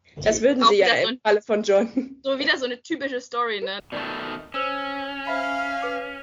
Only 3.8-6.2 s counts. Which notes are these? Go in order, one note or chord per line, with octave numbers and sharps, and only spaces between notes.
B2 D#3 A3 D5 C#6
C#4 C5 E6 E7
C5 E5 F5 B5
B4 D6 F6